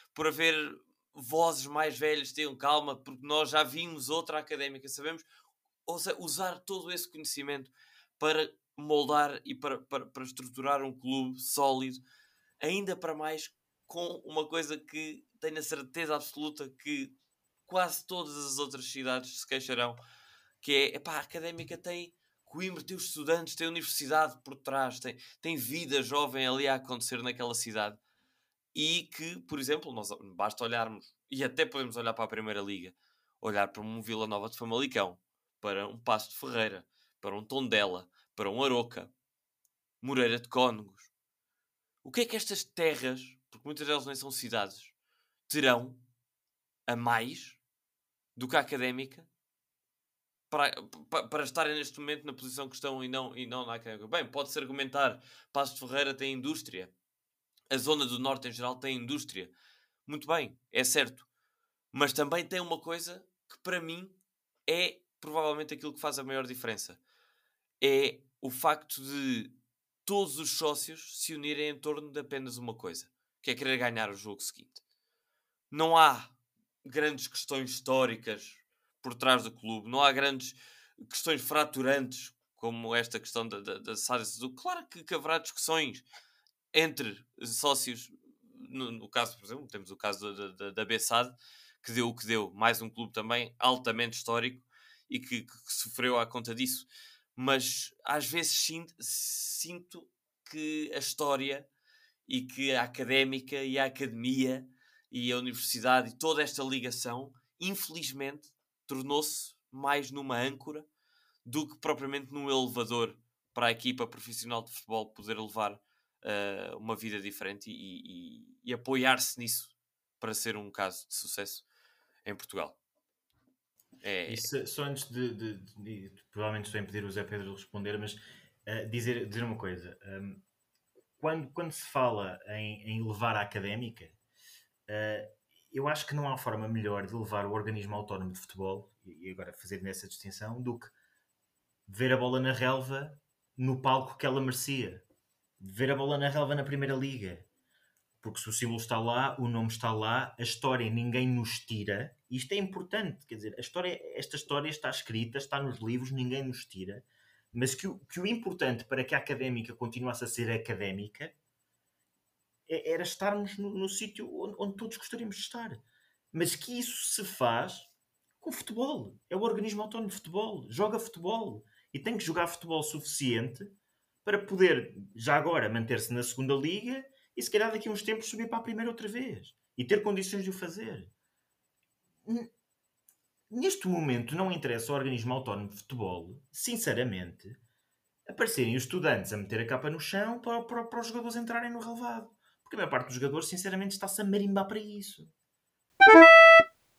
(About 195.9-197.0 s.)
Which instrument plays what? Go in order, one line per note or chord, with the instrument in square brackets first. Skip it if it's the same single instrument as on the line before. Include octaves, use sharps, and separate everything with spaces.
[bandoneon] G5
A4
E4
E5